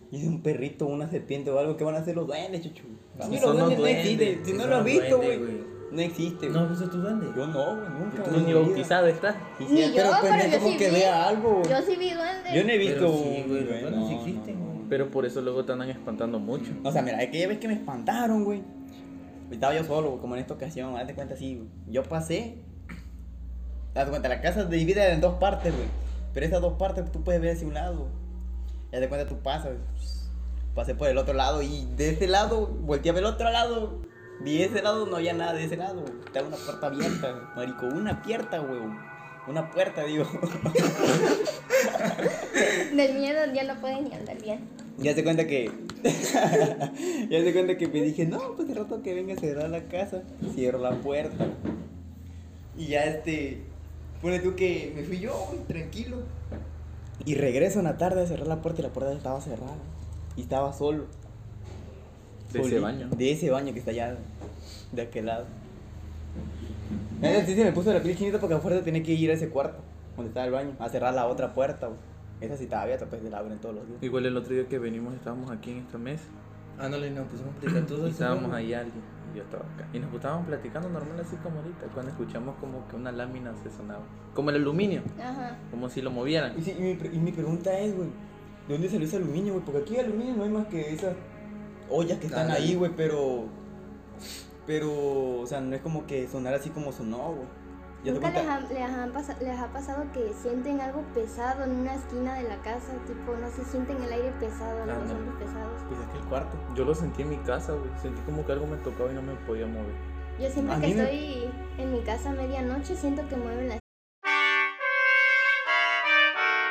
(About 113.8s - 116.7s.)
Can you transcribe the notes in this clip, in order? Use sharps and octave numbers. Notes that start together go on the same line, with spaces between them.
D4 G4 C#6
C5 C#5
D#4 A4 C#5 F5 B5
D#4 D5
A3 A#3 D#4 F#4 A4 A#4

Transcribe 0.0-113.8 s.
Y es un perrito, una serpiente o algo. ¿Qué van a hacer los duendes, chuchu? Si los duendes no existen. Si no lo has visto, güey. güey. No existe, ¿No güey. has visto tu duende? Yo no, güey, nunca. Tú güey, ni bautizado estás. Sí, Ni sí, yo, pero no pero yo como sí que vi. vea algo, güey. Yo sí vi duendes. Yo no he visto Pero sí, güey, no, existen, no, güey. no. Pero por eso luego te andan espantando mucho. O sea, mira, aquella vez que me espantaron, güey. Estaba yo solo, como en esta ocasión, hazte cuenta así, güey. Yo pasé. Hazte cuenta, la casa se divide en dos partes, güey. Pero esas dos partes tú puedes ver hacia un lado. Y hazte cuenta, tú pasas. Pasé por el otro lado y de ese lado volteé a ver el otro lado. Vi ese lado, no había nada de ese lado. Estaba una puerta abierta, marico. Una puerta, güey. Una puerta, digo. Del miedo ya no pueden ni andar bien. Ya se cuenta que. ya se cuenta que me dije, no, pues de rato que venga a cerrar la casa. Cierro la puerta. Y ya este. Pone tú que me fui yo, tranquilo. Y regreso en la tarde a cerrar la puerta y la puerta estaba cerrada. Y estaba solo. De ese baño. De ese baño que está allá. De aquel lado. Entonces sí se me puso la piel chinita porque a fuerza tenía que ir a ese cuarto. Donde estaba el baño. A cerrar la otra puerta, güey. Esa sí estaba abierta, pues la abren todos los días. Igual el otro día que venimos estábamos aquí en esta mesa. Ándale, nos pusimos a platicar todos estábamos ahí alguien yo estaba acá. Y nos estábamos platicando normal así como ahorita, cuando escuchamos como que una lámina se sonaba. Como el aluminio, Ajá. como si lo movieran. Y, sí, y mi, pre- y mi pregunta es, güey, ¿de dónde salió ese aluminio, güey? Porque aquí aluminio no hay más que esas ollas que están Nada. ahí, güey, pero... Pero, o sea, no es como que sonar así como sonó, güey. ¿Nunca les ha, les, han les ha pasado que sienten algo pesado en una esquina de la casa? Tipo, no sé, sienten el aire pesado, los Ándale. hombros pesados. Pues aquí el cuarto. Yo lo sentí en mi casa, güey. Sentí como que algo me tocaba y no me podía mover. Yo siempre A que me- estoy en mi casa a medianoche siento que mueven la